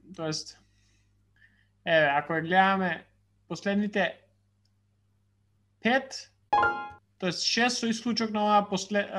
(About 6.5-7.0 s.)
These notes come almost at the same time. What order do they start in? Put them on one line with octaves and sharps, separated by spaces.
G#5 C6 F6